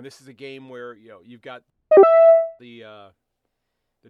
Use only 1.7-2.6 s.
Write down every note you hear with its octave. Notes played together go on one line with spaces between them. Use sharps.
D#5
G4
E5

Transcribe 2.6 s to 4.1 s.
the uh, the